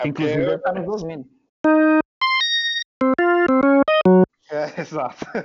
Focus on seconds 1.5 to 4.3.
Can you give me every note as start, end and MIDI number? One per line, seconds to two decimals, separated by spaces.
1.64 2.00 63
2.21 2.40 84
2.41 2.82 94
3.01 3.13 60
3.19 3.46 65
3.48 3.61 60
3.63 3.82 61
3.88 4.01 75
4.05 4.24 54